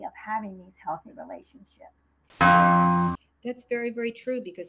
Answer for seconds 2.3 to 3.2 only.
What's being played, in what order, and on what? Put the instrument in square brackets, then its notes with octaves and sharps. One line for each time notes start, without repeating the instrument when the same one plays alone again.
[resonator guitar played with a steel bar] F2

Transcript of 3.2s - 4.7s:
That's very, very true because